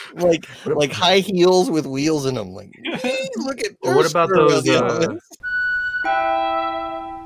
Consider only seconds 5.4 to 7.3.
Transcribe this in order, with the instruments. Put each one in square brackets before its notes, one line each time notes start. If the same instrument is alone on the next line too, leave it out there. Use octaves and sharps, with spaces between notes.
[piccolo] F#6
[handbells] E4 G5 [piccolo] E5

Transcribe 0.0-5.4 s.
Like like high heels with wheels in them. Like "Wee, look at Or what about those? Uh,